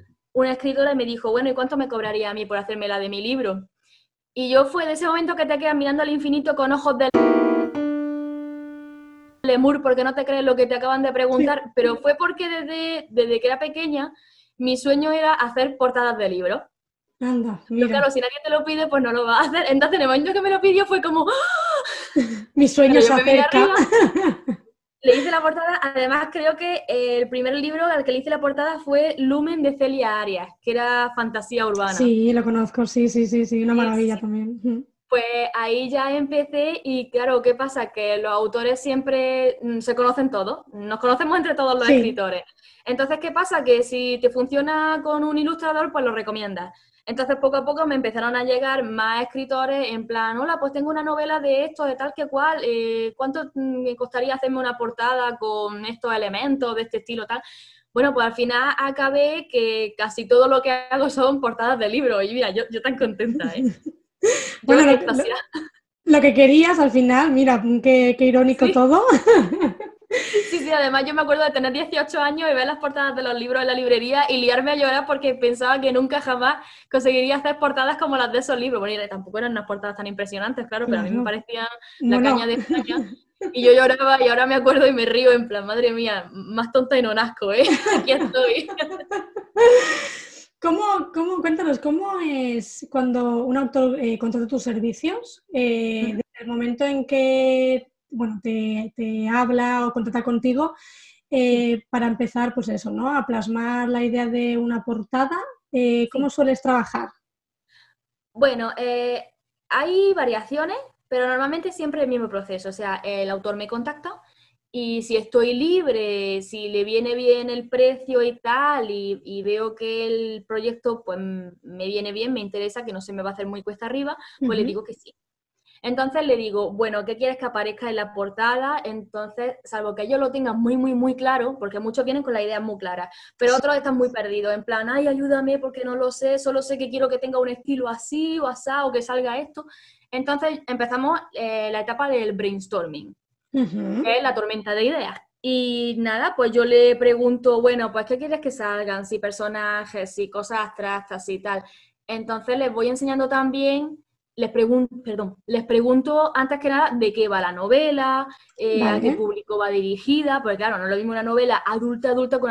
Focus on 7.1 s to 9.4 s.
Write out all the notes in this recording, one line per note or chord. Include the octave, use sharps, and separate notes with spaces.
A#3 B3 D#4 E4 F#4 G4
D4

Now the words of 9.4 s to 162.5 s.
lemur porque no te crees lo que te acaban de preguntar, pero fue porque desde, desde que era pequeña mi sueño era hacer portadas de libros. Anda, Pero claro, si nadie te lo pide, pues no lo va a hacer. Entonces, en el momento que me lo pidió fue como... ¡Ah! Mi sueño se acerca. le hice la portada, además creo que el primer libro al que le hice la portada fue Lumen de Celia Arias, que era fantasía urbana. Sí, lo conozco, sí, sí, sí, sí, una maravilla también. Pues ahí ya empecé y claro, ¿qué pasa? Que los autores siempre mm, se conocen todos, nos conocemos entre todos los escritores. Entonces, ¿qué pasa? Que si te funciona con un ilustrador, pues lo recomiendas. Entonces, poco a poco me empezaron a llegar más escritores en plan, hola, pues tengo una novela de esto, de tal que cual, eh, ¿cuánto me costaría hacerme una portada con estos elementos de este estilo, tal? Bueno, pues al final acabé que casi todo lo que hago son portadas de libros y mira, yo, yo tan contenta, ¿eh? bueno, lo, que querías al final, mira, qué, irónico todo. Sí, sí, además yo me acuerdo de tener 18 años y ver las portadas de los libros en la librería y liarme a llorar porque pensaba que nunca jamás conseguiría hacer portadas como las de esos libros. Bueno, y tampoco eran unas portadas tan impresionantes, claro, pero a mí me parecían la caña de España. Y yo lloraba y ahora me acuerdo y me río en plan, madre mía, más tonta y no nazco, ¿eh? Aquí estoy. ¿Cómo, cómo, cuéntanos, cómo es cuando un autor eh, contrata tus servicios? Eh, desde el momento en que bueno, te, habla o contrata contigo, eh, para empezar, pues eso, ¿no? A plasmar la idea de una portada. Eh, ¿Cómo sueles trabajar? Bueno, eh, hay variaciones, pero normalmente siempre el mismo proceso. O sea, el autor me contacta y si estoy libre, si le viene bien el precio y tal, y, veo que el proyecto pues me viene bien, me interesa, que no se me va a hacer muy cuesta arriba, pues le digo que sí. Entonces le digo, bueno, ¿qué quieres que aparezca en la portada? Entonces, salvo que ellos lo tengan muy, muy, muy claro, porque muchos vienen con la idea muy clara, pero otros están muy perdidos, en plan, ay, ayúdame porque no lo sé, solo sé que quiero que tenga un estilo así o asá o que salga esto. Entonces empezamos eh, la etapa del brainstorming, que es la tormenta de ideas. Y nada, pues yo le pregunto, bueno, pues ¿qué quieres que salgan? Si personajes, si cosas abstractas y tal. Entonces les voy enseñando también les pregunto, perdón, les pregunto antes que nada de qué va la novela, eh, a qué público va dirigida, porque claro, no es lo mismo una novela adulta adulta con